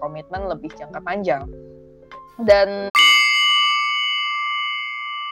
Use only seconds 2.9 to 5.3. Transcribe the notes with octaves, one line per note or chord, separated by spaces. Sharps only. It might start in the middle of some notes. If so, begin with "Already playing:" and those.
D6 C7 C#7 F#7